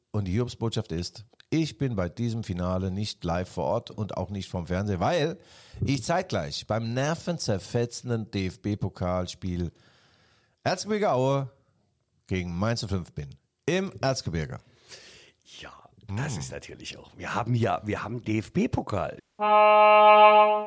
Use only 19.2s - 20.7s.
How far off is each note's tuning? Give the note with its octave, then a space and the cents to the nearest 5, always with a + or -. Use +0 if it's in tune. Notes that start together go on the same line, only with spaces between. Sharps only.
G#3 +30